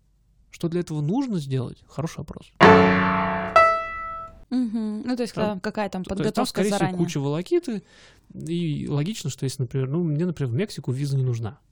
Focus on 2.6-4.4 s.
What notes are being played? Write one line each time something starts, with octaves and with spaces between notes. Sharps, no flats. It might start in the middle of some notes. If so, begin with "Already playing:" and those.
G#1 F#2 A4
E5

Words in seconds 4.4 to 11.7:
Мгм. Ну, то есть, Там- какая там То есть там, подготовка скорее заранее. всего, куча волокиты, и логично, что если, например, ну, мне, например, в Мексику виза не нужна.